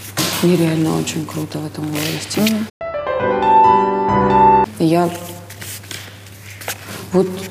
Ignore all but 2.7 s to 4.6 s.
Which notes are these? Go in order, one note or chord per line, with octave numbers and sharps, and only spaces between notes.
E5
D5
C5
B2 G3 D4 B4
G5
A5
B2 G3 D4 B5
C2 B2 G3 B3 D4 B5
A5